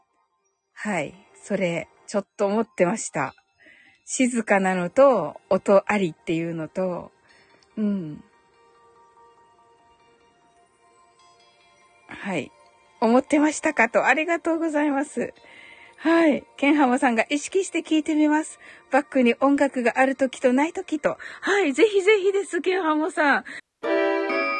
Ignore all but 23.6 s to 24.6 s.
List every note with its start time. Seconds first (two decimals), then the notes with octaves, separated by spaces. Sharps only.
23.83 E4 G4 A#4 D5
24.29 C#4 C#5 D#6 C#7 D7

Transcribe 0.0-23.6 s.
はい。それ、ちょっと思ってました。静かなのと、音ありっていうのと、うん。はい。思ってましたかと、ありがとうございます。はい。ケンハモさんが意識して聞いてみます。バックに音楽がある時とない時と。はい。ぜひぜひです、ケンハモさん。